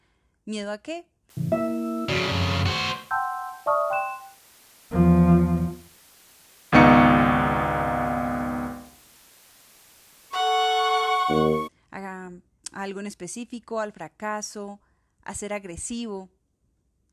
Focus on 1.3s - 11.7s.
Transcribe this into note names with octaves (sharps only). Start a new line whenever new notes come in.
A2 C#3 E3
A#3 E4 E5 E6
F2 C#3 F#4 D5 B5
F#2
F#4 C5
F#5 G5 A5 C6 E6 G6
D5 E5 A5 C#6 D#6 F6
G5 C6 F#6 E7
E2 F3
G#1 C#2 B3 D#4 C#6 C#7
A4 F#5 C#6
D#2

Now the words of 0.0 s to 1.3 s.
¿Miedo a qué?